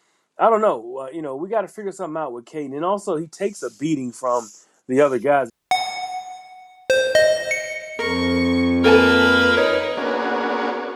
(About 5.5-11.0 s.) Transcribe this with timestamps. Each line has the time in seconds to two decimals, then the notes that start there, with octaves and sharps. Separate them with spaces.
5.71 F#5
6.90 C5
7.15 D#5
7.51 C#7
7.99 F2 A#4 C#6
8.84 A#3 A4 B4 G#5 A5
9.57 D#4 C#5
9.97 A#3 B3 C#4 D4 F#4 G#4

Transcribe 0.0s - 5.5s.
I don't know. Uh, you know, we got to figure something out with Kadin. And also, he takes a beating from the other guys.